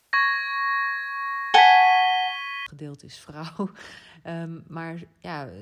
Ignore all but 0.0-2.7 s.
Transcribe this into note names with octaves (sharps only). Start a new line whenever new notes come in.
C#6 G#6 A#6
F#5 G#5 A5 B6 D#7 G7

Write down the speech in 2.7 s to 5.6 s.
gedeelte is vrouw. Um, maar ja,